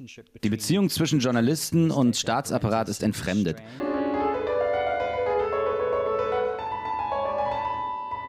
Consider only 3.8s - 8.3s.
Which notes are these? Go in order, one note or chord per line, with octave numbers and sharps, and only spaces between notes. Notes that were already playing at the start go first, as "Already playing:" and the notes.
Already playing: C#4 D4 F4 F#4 G#4
C#4
G#4
A4
B4
D5
F5
F#5
F5
B4
B4
G#4
A4
C#5
B4
C#5
C#5
A4
B4
F#5
A5
B5
A5
G#5
C#5
D5
G#5
B5
A5
B5
B5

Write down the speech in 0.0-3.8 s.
Die Beziehung zwischen Journalisten und Staatsapparat ist entfremdet,